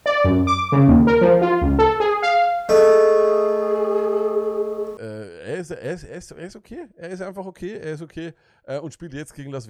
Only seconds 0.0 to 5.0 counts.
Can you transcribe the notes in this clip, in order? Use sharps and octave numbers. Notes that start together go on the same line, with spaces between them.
D5
F#2
D6
C#3
D#2
A#4
F3
F4
C#2
A4
G#4
F5
A3 G#4 D#5 E5